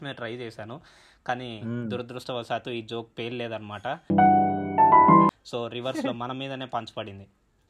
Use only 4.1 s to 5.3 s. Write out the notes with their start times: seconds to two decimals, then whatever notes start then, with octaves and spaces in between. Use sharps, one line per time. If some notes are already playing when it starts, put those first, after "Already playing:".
Already playing: G2 E3 G3
4.18 F#5
4.78 A5
4.92 B5
5.08 E3 G3 C6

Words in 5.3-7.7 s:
సో రివర్స్లో మన మీదనే పంచబడింది